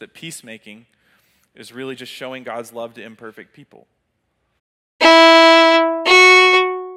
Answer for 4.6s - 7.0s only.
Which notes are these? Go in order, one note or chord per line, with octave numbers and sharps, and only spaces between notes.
E4
F#4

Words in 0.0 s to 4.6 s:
that peacemaking is really just showing God's love to imperfect people.